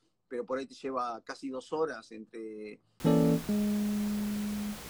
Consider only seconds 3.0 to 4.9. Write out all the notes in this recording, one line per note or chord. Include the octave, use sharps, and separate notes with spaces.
E3 A#3 C#4 A4 D5
G#3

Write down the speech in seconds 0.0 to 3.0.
pero por ahí te lleva casi dos horas entre